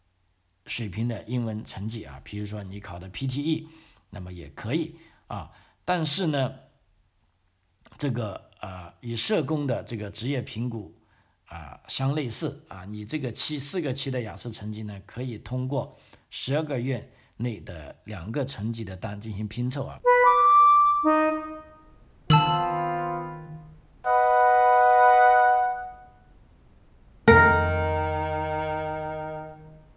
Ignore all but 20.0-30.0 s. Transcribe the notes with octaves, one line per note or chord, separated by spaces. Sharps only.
B4
D6
D#4
D#3 B3 C4 F4 A5 E6 F#7
B4 D#5 F#5
F2 D#3 A3 A#4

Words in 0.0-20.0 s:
水平的英文成绩啊，比如说你考的 PTE，那么也可以啊，但是呢，这个呃，与社工的这个职业评估。啊，相类似啊，你这个期四个期的雅思成绩呢，可以通过十二个月内的两个成绩的单进行拼凑啊。